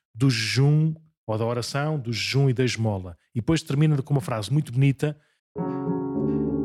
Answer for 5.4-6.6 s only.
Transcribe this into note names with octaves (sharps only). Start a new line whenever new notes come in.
C#3 F#3 C#4
C#3 F#3 C#4
D2 D3 A3 C#4 G4
D3 A3 C#4 G4